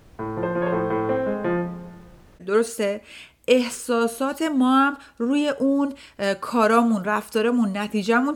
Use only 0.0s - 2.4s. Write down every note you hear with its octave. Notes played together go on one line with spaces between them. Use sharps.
A2
F3
C5
F3
C#5
C5
A2
A2
C4
G#3
F3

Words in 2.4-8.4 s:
درسته؟ احساسات ما هم روی اون کارامون رفتارمون نتیجهمون